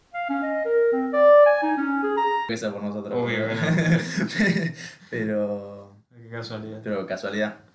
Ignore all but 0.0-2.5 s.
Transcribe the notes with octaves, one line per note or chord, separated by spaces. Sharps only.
F5
C#4
D#5
A#4
C4
D5
G#5
D#4
C#4
G#4
A#5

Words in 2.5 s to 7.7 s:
que sea por nosotros. Obvio pero, Qué casualidad. pero casualidad.